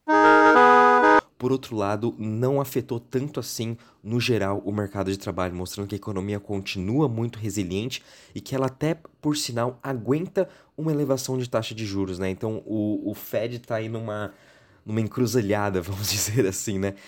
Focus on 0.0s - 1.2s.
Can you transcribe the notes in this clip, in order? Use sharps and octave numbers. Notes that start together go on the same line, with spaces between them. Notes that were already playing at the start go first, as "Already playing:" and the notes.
D#4 G#4
A#4
A#4
B3 G#4 B4
D#4 G#4